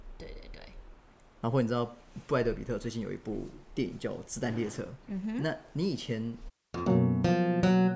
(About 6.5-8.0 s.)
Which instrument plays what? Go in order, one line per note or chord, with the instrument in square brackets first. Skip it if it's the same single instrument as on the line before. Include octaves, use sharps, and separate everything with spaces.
[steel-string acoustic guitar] F2
[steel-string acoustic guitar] F#2 [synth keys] B2 F#3 A#3
[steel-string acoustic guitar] F3
F#3